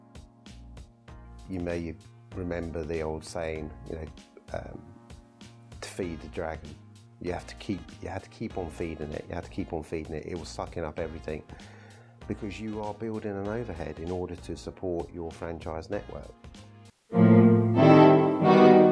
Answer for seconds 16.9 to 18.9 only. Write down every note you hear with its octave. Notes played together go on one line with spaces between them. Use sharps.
A2 F3 A#3
D#3 G3 C4 E4 A4
D#3 G3 B3 D#4 F#4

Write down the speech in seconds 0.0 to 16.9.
You may remember the old saying, you know, um, feed the dragon, you have to keep you have to keep on feeding it. You have to keep on feeding it. It was sucking up everything because you are building an overhead in order to support your franchise network.